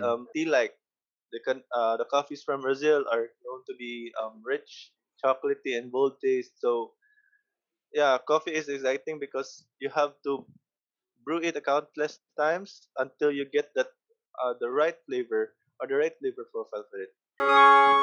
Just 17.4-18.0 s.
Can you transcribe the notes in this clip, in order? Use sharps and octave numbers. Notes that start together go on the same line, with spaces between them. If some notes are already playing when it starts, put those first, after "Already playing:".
Already playing: C#4 G#4
D#6
C#6